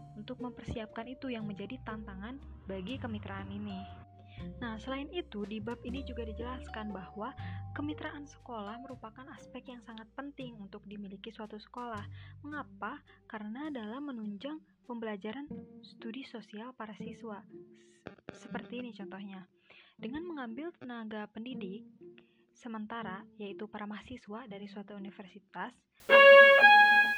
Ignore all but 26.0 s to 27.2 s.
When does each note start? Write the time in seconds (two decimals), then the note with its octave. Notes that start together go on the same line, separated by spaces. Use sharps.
26.11 C#5
26.60 G#5